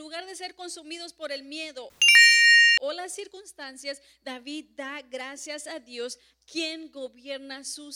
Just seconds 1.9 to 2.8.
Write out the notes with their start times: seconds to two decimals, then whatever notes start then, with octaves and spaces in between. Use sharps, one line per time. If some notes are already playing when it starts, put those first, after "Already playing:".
2.02 F7
2.08 D7
2.15 A#6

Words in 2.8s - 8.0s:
o las circunstancias, David da gracias a Dios, quien gobierna sus